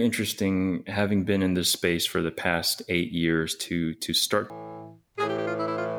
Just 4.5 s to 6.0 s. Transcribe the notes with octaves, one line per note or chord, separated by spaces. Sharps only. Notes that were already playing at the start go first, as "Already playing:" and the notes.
Already playing: A2 E3
A2 E3 G#4
G4
G4
F4
E4
E4
F4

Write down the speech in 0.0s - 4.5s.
interesting having been in this space for the past eight years to to start